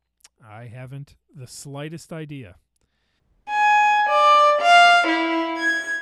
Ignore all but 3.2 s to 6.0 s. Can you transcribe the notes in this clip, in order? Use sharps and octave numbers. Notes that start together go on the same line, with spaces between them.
G#5
D5
F5
E4
G#6